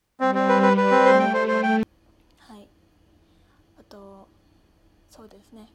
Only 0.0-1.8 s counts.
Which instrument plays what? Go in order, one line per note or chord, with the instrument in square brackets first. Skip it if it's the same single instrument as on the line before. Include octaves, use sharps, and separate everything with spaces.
[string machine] G3 [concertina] C4
[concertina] C4
B4
B4
B4
C4
[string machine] A3 [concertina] C5
[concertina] G5
C5
C5
G5